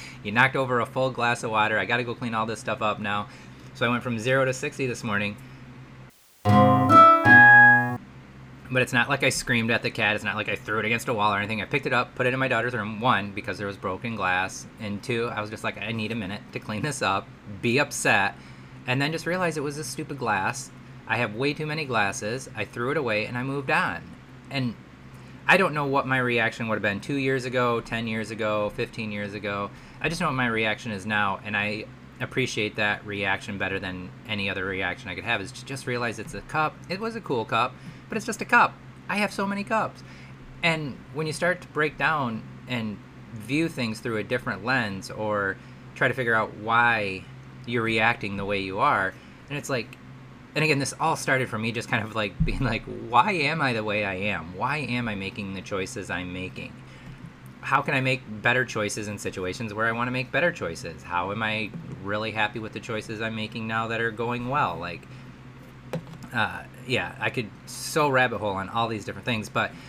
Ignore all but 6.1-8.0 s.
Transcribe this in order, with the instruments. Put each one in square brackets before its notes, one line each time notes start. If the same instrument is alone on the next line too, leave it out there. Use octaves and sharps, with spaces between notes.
[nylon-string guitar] G#2 C3
[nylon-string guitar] D4 E4 [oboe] E5
[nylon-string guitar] B2 [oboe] G#5